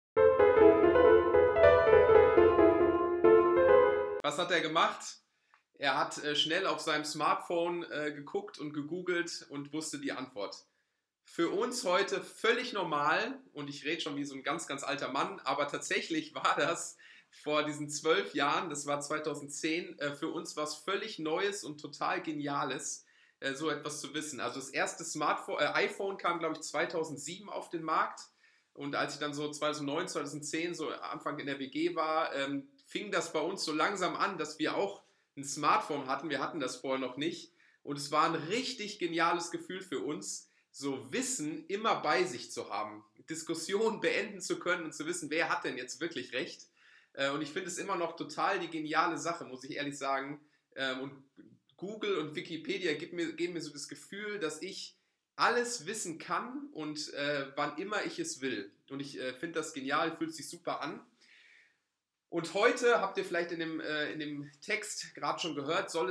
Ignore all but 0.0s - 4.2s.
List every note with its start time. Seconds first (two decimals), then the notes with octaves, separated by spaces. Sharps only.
0.17 A4 C5
0.39 G#4 B4
0.57 A4
0.61 E4 G#4
0.83 F4
0.95 B4
1.05 F4 A4
1.34 G#4 B4
1.56 E5
1.63 B4 D5
1.87 A4
1.92 G#4 B4
2.09 A4
2.15 G#4 B4
2.37 F4 A4
2.58 E4 G#4
2.80 F4
3.24 F4 A4
3.57 C5
3.68 G#4 B4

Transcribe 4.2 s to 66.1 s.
Was hat er gemacht? Er hat äh, schnell auf seinem Smartphone äh, geguckt und gegoogelt und wusste die Antwort. Für uns heute völlig normal und ich rede schon wie so ein ganz, ganz alter Mann, aber tatsächlich war das vor diesen zwölf Jahren, das war 2010, äh, für uns was völlig Neues und total Geniales, äh, so etwas zu wissen. Also das erste Smartphone, äh, iPhone kam, glaube ich, 2007 auf den Markt. Und als ich dann so 2009, 2010 so Anfang in der WG war, ähm, fing das bei uns so langsam an, dass wir auch ein Smartphone hatten. Wir hatten das vorher noch nicht. Und es war ein richtig geniales Gefühl für uns, so Wissen immer bei sich zu haben, Diskussionen beenden zu können und zu wissen, wer hat denn jetzt wirklich recht. Äh, und ich finde es immer noch total die geniale Sache, muss ich ehrlich sagen. Ähm, und Google und Wikipedia geben mir, geben mir so das Gefühl, dass ich alles wissen kann und äh, wann immer ich es will. Und ich äh, finde das genial, fühlt sich super an. Und heute habt ihr vielleicht in dem, äh, in dem Text gerade schon gehört, soll